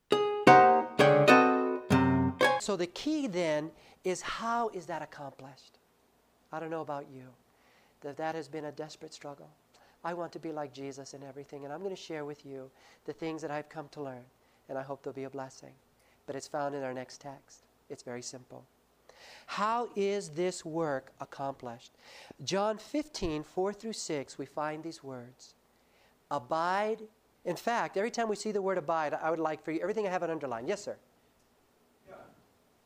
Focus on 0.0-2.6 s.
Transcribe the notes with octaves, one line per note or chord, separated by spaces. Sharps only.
G#4
A#3 D#4 G4 C5 C#5 F#5
C#2 D3 G#4 C#5 G5
C4 F#4 A4 B4 D#5
F#2 C3
C5 C#5 G#5